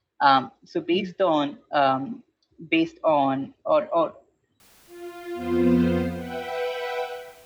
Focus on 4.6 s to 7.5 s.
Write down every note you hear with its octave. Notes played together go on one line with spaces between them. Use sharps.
F4
F2 B3 F4 C5
B4 E5 F#5 G5